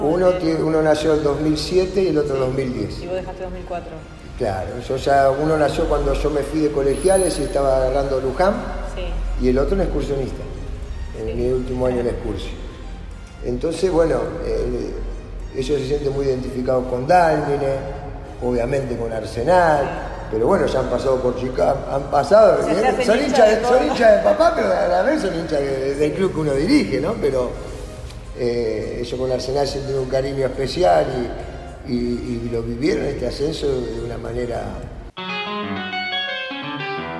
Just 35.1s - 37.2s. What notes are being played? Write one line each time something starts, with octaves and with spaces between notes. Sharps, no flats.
F#3
G#4
G#3
G2
F#4
F#5
C#5
C5
C#4
D3
G4
E2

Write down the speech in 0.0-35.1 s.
Uno, uno nació en 2007 y el otro en 2010. ¿Y vos dejaste 2004? Claro, yo ya, uno nació cuando yo me fui de colegiales y estaba agarrando Luján. Sí. Y el otro un excursionista, en mi último año en excursión. Entonces, bueno, eh, ellos se sienten muy identificados con Dálmine, obviamente con Arsenal, pero bueno, ya han pasado por Chicago, han pasado, son, hinchas de, papá, pero a la vez son hinchas del club que uno dirige, ¿no? Pero eh, ellos con Arsenal sienten un cariño especial y, lo vivieron este ascenso de una manera,